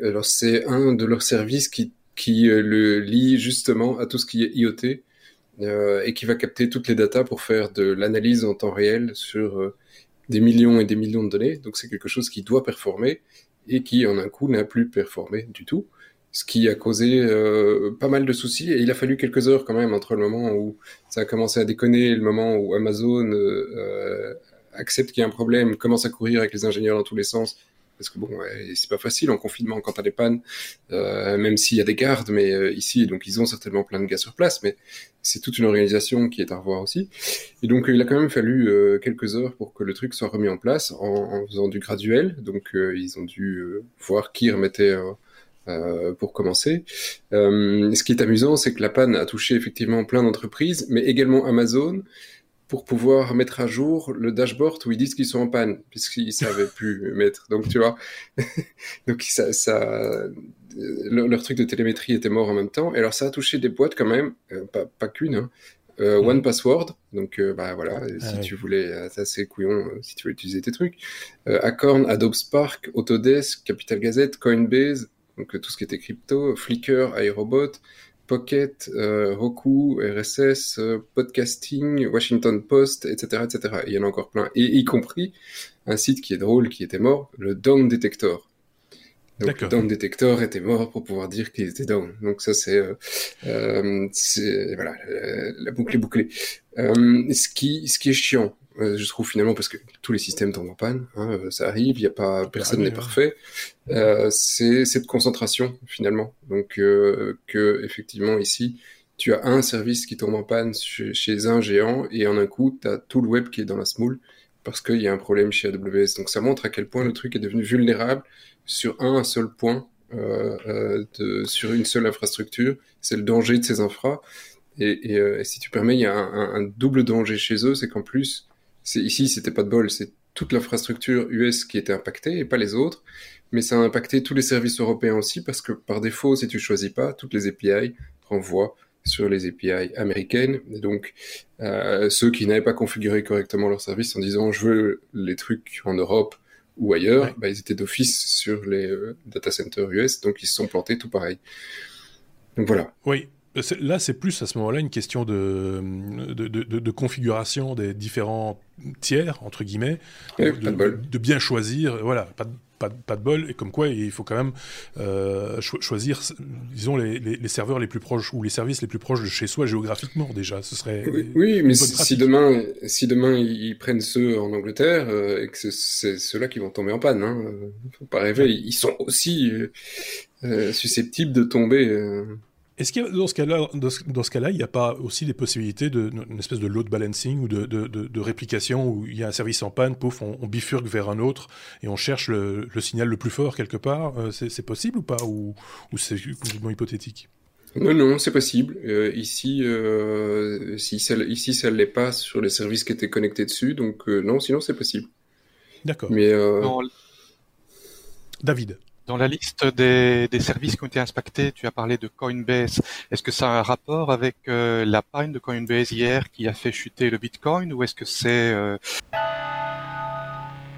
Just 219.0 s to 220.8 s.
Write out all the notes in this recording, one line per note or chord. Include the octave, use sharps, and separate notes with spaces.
C#3 D5 E5 G#5 A5 D#6 F#6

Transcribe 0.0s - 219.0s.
Alors c'est un de leurs services qui qui euh, le lie justement à tout ce qui est IoT et qui va capter toutes les datas pour faire de l'analyse en temps réel sur des millions et des millions de données, donc c'est quelque chose qui doit performer et qui en un coup n'a plus performé du tout, ce qui a causé euh, pas mal de soucis et il a fallu quelques heures quand même entre le moment où ça a commencé à déconner et le moment où Amazon euh, accepte qu'il y a un problème, commence à courir avec les ingénieurs dans tous les sens parce que bon, c'est pas facile en confinement quand t'as des pannes, euh, même s'il y a des gardes, mais euh, ici, donc ils ont certainement plein de gars sur place, mais c'est toute une organisation qui est à revoir aussi. Et donc il a quand même fallu euh, quelques heures pour que le truc soit remis en place en, en faisant du graduel. Donc ils ont dû voir qui remettait. Pour commencer. ce qui est amusant, c'est que la panne a touché effectivement plein d'entreprises, mais également Amazon, pour pouvoir mettre à jour le dashboard où ils disent qu'ils sont en panne, puisqu'ils savaient plus mettre. Donc, tu vois, donc ça, ça leur, truc de télémétrie était mort en même temps. Et alors, ça a touché des boîtes quand même, euh, pas, pas qu'une, hein. euh, One Password, donc euh, bah voilà, ah si tu voulais, ça c'est couillon, si tu veux utiliser tes trucs. Acorn, Adobe Spark, Autodesk, Capital Gazette, Coinbase, donc tout ce qui était crypto, Flickr, iRobot, Pocket, euh, Roku, RSS, euh, podcasting, Washington Post, etc., etc. il y en a encore plein, et y compris un site qui est drôle, qui était mort, le Down Detector. Donc le Down Detector était mort pour pouvoir dire qu'il était down. Donc ça c'est, euh, euh voilà, la boucle est bouclée. ce qui, ce qui est chiant, euh, je trouve finalement parce que tous les systèmes tombent en panne, hein, euh, ça arrive, il y a pas personne n'est parfait. Euh, c'est cette concentration finalement, donc euh, que effectivement ici tu as un service qui tombe en panne chez, un géant et en un coup tu as tout le web qui est dans la smoule parce qu'il y a un problème chez AWS. Donc ça montre à quel point le truc est devenu vulnérable sur un seul point, euh, de, sur une seule infrastructure. C'est le danger de ces infras. Et, et, si tu permets, il y a un, un double danger chez eux, c'est qu'en plus, ici, c'était pas de bol, c'est toute l'infrastructure US qui était impactée et pas les autres. Mais ça a impacté tous les services européens aussi parce que par défaut, si tu choisis pas, toutes les API renvoient sur les API américaines. Et donc, euh, ceux qui n'avaient pas configuré correctement leur service en disant je veux les trucs en Europe ou ailleurs, bah, ils étaient d'office sur les euh, data centers US, donc ils se sont plantés tout pareil. Donc voilà. Oui, Là, c'est plus à ce moment-là une question de, de, de, de, configuration des différents tiers, entre guillemets, de, bien choisir. Voilà, pas pas, pas de bol, et comme quoi il faut quand même euh, choisir, disons, les, les, les, serveurs les plus proches ou les services les plus proches de chez soi géographiquement déjà. Ce serait. Oui, mais si, demain, si demain ils prennent ceux en Angleterre euh, et que c'est ceux-là qui vont tomber en panne, hein, faut pas rêver, ils sont aussi euh, susceptibles de tomber. Est-ce que dans ce cas-là, dans ce, cas-là, il n'y a pas aussi des possibilités d'une espèce de load balancing ou de, de, de, réplication où il y a un service en panne, pouf, on, bifurque vers un autre et on cherche le, le signal le plus fort quelque part euh, C'est possible ou pas Ou, ou c'est complètement hypothétique? Non, non, c'est possible. Euh, ici, euh, si ça, ici, ça ne l'est pas sur les services qui étaient connectés dessus, donc euh, non, sinon c'est possible. D'accord. Mais euh, David. Dans la liste des, des, services qui ont été inspectés, tu as parlé de Coinbase. Est-ce que ça a un rapport avec euh, la panne de Coinbase hier qui a fait chuter le Bitcoin ou est-ce que c'est euh,